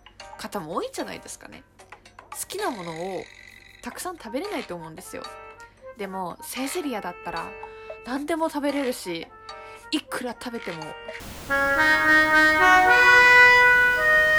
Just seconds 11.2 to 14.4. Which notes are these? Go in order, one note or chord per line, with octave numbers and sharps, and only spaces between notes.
C#4
D#4
D#4
D#4
F#4
B4
D#5